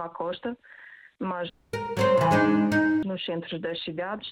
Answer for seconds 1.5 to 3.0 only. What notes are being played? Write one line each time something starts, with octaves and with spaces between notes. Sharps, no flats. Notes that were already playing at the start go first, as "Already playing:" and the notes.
A#4
F#3 C4 C5
C3 E3
G#3 D4 D#4
D#4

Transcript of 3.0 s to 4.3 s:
nos centros das cidades